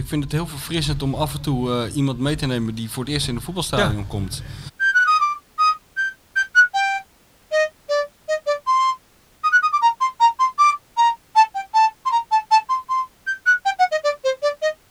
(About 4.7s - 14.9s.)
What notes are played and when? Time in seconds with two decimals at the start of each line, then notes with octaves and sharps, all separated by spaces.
4.80 G6
4.94 F#6
5.06 D#6
5.20 D6
5.58 D#6
5.97 G6
6.36 G6
6.55 F#6
6.74 G5
7.51 D#5
7.88 D5
8.28 D#5
8.46 D5
8.66 C6
9.43 D#6
9.52 F#6
9.62 D#6
9.72 D6
9.81 A#5
10.00 C6
10.20 A#5
10.39 C6
10.58 D6
10.97 A#5
11.35 A5
11.54 G5
11.73 A5
12.05 C6
12.11 A#5
12.31 A5
12.50 A5
12.69 C6
12.89 C6
13.27 G6
13.46 F#6
13.65 G5
13.79 F#5
13.91 D#5
14.03 D5
14.24 C5
14.42 D5
14.61 D#5